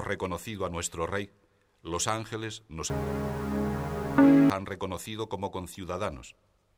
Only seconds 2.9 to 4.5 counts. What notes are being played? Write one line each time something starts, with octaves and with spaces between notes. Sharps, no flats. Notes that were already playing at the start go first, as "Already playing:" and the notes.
Already playing: D#2 C#3 G#3
D#3 A#3 C#4 E4 G#4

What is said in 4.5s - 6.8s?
han reconocido como conciudadanos,